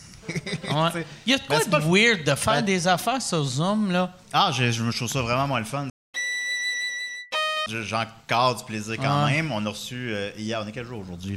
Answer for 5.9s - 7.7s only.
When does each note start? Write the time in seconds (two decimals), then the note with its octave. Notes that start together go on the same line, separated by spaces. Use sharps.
6.15 B6
7.32 D#5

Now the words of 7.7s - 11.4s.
Je- J'ai encore du plaisir quand Ouais. même. On a reçu euh, hier, on est quel jour aujourd'hui?